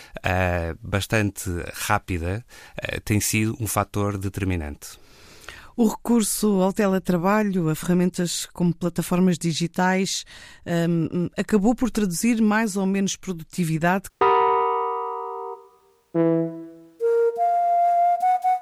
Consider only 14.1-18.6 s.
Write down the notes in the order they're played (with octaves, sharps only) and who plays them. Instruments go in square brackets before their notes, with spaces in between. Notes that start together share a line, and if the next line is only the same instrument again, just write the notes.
[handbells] G4 A#4 F#5 A#5 B5 D#6
[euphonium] E3
[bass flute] A#4
F5
F#5
F#5